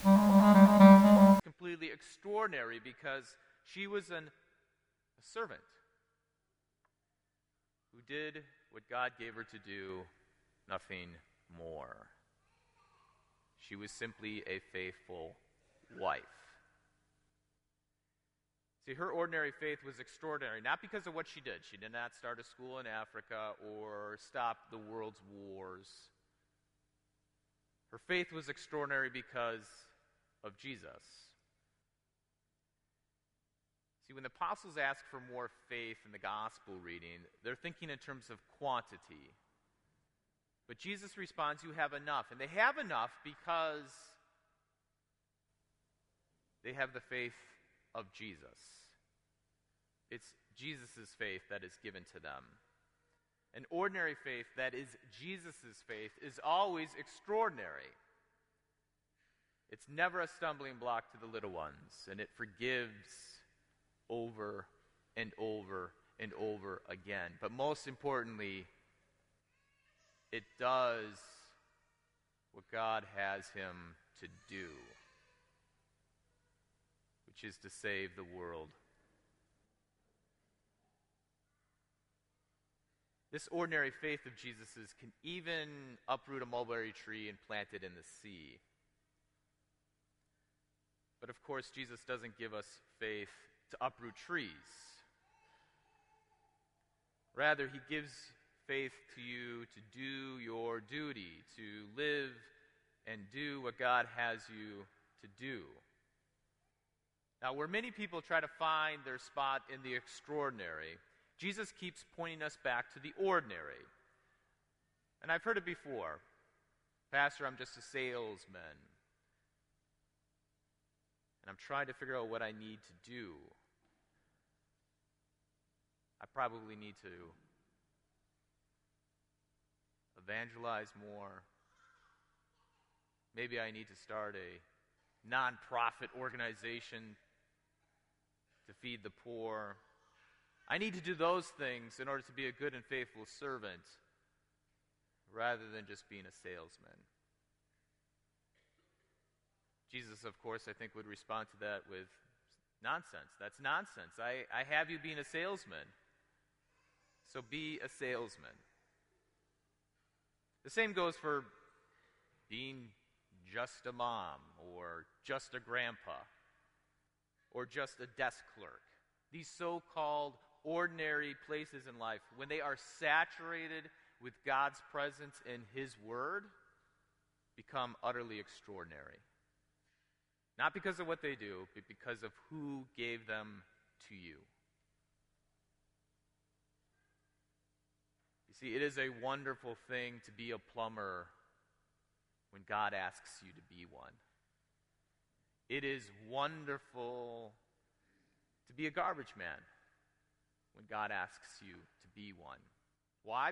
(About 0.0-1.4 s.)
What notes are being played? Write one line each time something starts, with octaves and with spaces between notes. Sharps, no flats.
G3
G#3
G3
G#3
G3
G#3
G3
G#3
G3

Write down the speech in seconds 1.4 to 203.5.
completely extraordinary because she was an, a servant who did what God gave her to do, nothing more. She was simply a faithful wife. See, her ordinary faith was extraordinary, not because of what she did. She did not start a school in Africa or stop the world's wars. Her faith was extraordinary because of Jesus. See, when the apostles ask for more faith in the gospel reading, they're thinking in terms of quantity. But Jesus responds, You have enough. And they have enough because they have the faith of Jesus. It's Jesus' faith that is given to them. An ordinary faith that is Jesus' faith is always extraordinary. It's never a stumbling block to the little ones, and it forgives over and over and over again. But most importantly, it does what God has him to do, which is to save the world. This ordinary faith of Jesus's can even uproot a mulberry tree and plant it in the sea. But of course, Jesus doesn't give us faith to uproot trees. Rather, he gives faith to you to do your duty, to live and do what God has you to do. Now, where many people try to find their spot in the extraordinary, Jesus keeps pointing us back to the ordinary. And I've heard it before Pastor, I'm just a salesman. And I'm trying to figure out what I need to do. I probably need to evangelize more. Maybe I need to start a nonprofit organization to feed the poor. I need to do those things in order to be a good and faithful servant rather than just being a salesman. Jesus, of course, I think would respond to that with nonsense. That's nonsense. I, I have you being a salesman. So be a salesman. The same goes for being just a mom or just a grandpa or just a desk clerk. These so called ordinary places in life, when they are saturated with God's presence and His Word, become utterly extraordinary. Not because of what they do, but because of who gave them to you. You see, it is a wonderful thing to be a plumber when God asks you to be one. It is wonderful to be a garbage man when God asks you to be one. Why?